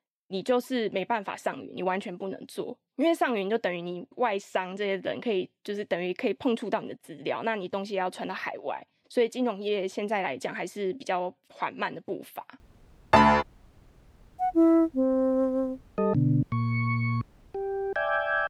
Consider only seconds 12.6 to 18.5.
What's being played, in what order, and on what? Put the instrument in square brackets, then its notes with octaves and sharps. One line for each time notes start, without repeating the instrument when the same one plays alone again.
[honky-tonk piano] D2 [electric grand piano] A5 B5
[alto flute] F#5
E4
C4
[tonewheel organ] G3 A4 D#5
B2 D3
A#2 C#6
G4
D5 E5 G5 G#5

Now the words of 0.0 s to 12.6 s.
你就是没办法上云，你完全不能做，因为上云就等于你外商这些人可以，就是等于可以碰触到你的资料，那你东西要传到海外，所以金融业现在来讲还是比较缓慢的步伐。